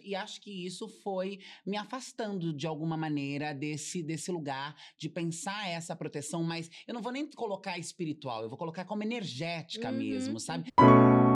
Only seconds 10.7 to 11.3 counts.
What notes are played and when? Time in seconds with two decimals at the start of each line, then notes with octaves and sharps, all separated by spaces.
10.78 B2 A3 C#4 B5
10.88 C#6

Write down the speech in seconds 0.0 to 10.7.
E acho que isso foi me afastando de alguma maneira desse, desse lugar de pensar essa proteção, mas eu não vou nem colocar espiritual, eu vou colocar como energética Uhum, mesmo, sabe?